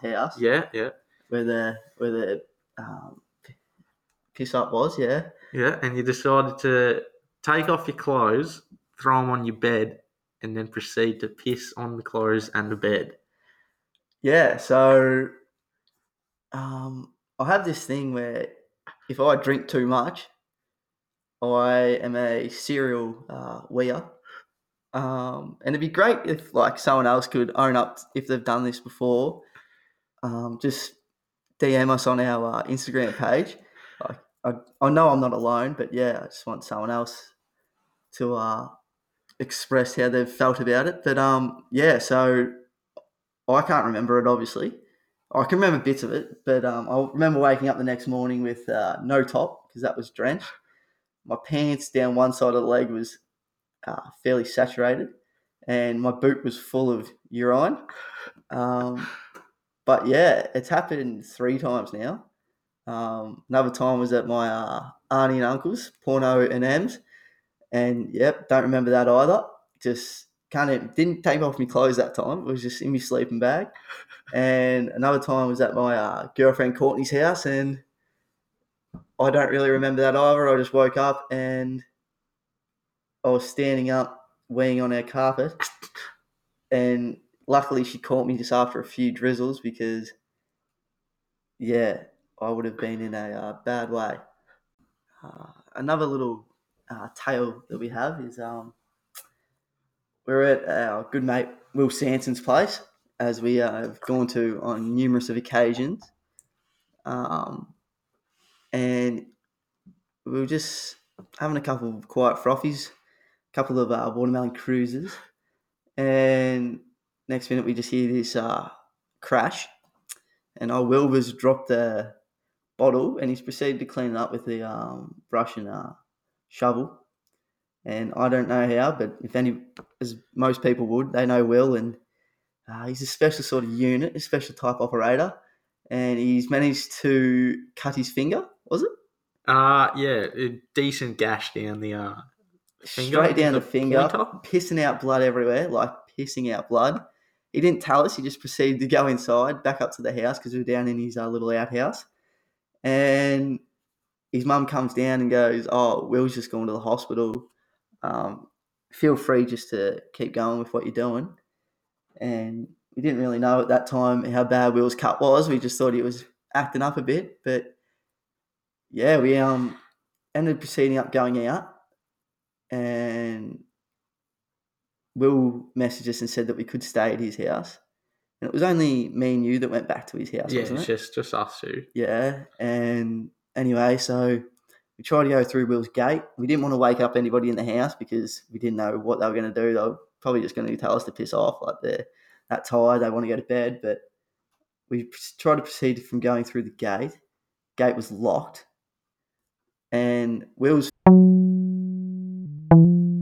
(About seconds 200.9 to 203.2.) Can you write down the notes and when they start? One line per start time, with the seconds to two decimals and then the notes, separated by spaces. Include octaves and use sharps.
201.06 F#3
202.46 D3
202.59 D#3
202.71 E3
202.85 F3